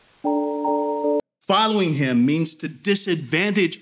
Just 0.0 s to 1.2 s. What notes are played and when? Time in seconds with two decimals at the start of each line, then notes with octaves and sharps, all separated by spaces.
0.24 D4 A4 D5 G5 A#5
0.64 D4 A4 D5 G5 A#5
1.04 D4 A4 D5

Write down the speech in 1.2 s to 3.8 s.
Following him means to disadvantage